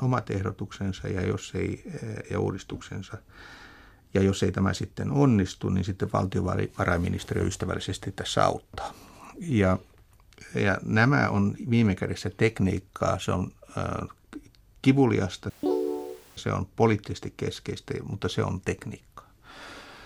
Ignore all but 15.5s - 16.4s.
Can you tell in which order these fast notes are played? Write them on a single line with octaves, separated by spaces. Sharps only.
D4 F#4 B4 A4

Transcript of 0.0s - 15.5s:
omat ehdotuksensa ja, jos ei, ja uudistuksensa. Ja jos ei tämä sitten onnistu, niin sitten valtiovarainministeriö ystävällisesti tässä auttaa. Ja, ja nämä on viime kädessä tekniikkaa, se on äh, kivuliasta,